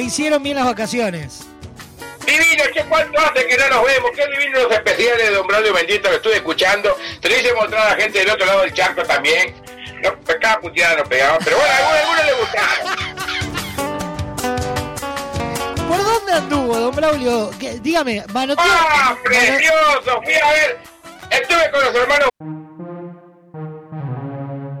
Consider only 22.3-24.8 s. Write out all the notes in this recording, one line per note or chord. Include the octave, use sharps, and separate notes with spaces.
D#3
F3
D#3
D#3
C#3
B2
C#3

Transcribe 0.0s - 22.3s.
hicieron bien las vacaciones. Divino, ¿qué cuánto hace que no nos vemos? Qué divino los especiales de Don Braulio Bendito que estuve escuchando. Te lo hice mostrar a la gente del otro lado del charco también. No, cada puteada nos pegaba, pero bueno, a algunos, les gustaba. ¿Por dónde anduvo, don Braulio? Dígame, manoteó. ¡Ah, precioso! Fui a ver, estuve con los hermanos